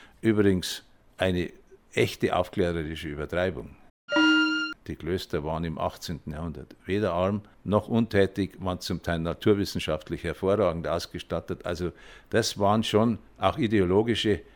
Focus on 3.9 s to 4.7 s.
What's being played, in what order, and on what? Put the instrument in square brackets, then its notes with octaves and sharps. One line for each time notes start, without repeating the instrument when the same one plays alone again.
[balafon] D#4 D5 [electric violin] F6